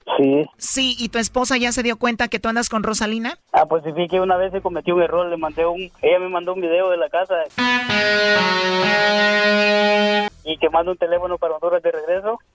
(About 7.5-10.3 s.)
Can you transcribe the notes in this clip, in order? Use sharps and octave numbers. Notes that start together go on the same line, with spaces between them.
B3
G#3
F#3
G#3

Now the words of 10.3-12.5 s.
y que mando un teléfono para Honduras de regreso